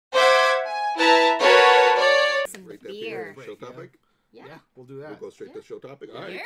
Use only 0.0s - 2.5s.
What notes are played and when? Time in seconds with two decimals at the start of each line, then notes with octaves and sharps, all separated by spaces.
0.14 C5 E5 F#5 D6 G#6
0.66 G#5
0.97 E4 B4 E5 A5 A#5
1.41 F#4 A#4 B4 C#5 A5
1.96 C#5 D5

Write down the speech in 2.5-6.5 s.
some Rate beer. beer. Show Break, yeah. topic. Yeah. Yeah, we'll do that. We'll go straight to show topic. All right, Yeah.